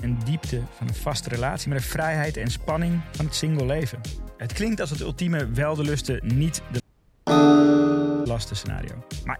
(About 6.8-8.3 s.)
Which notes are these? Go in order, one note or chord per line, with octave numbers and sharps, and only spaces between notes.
E2 D3 D#6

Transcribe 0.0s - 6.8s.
en diepte van een vaste relatie, maar de vrijheid en spanning van het single leven. Het klinkt als het ultieme wel de lusten, niet de